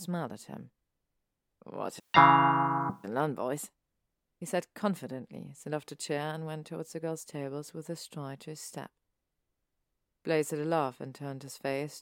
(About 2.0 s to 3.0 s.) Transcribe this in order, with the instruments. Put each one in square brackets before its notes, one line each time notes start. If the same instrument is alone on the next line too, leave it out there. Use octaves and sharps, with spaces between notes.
[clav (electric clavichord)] C#3 E3 F5 A#5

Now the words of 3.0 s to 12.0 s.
and learn, boys, he said confidently, set off the chair and went towards the girls' tables with a stride to his step. Blaise had a laugh and turned his face